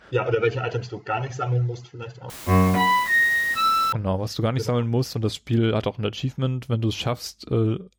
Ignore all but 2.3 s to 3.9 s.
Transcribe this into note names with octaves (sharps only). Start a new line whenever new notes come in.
F#2
B5
A#6
E6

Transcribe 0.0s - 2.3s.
Ja, oder welche Items du gar nicht sammeln musst, vielleicht auch.